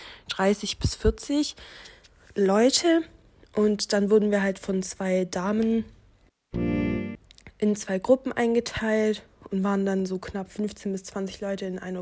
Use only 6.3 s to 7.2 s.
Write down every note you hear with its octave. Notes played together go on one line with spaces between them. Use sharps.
A#1 G2 F3 A#3 D4